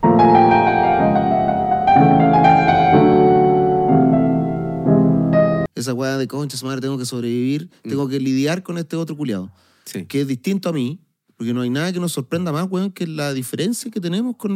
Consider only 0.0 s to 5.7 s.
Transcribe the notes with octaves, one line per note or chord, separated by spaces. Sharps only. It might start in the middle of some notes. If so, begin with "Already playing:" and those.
A#2 F3 A3 A#5
G#5
G5
G5
F#5
F5
C#3 F3 G#3 D#5
F#5
E5
F#5
F#5
G5
C#3 E3 A3 F#5
F5
G#5
G5
F#5
D3 F#3 A3
C3 E3 A3 F5
E5
C3 E3 G#3
D#5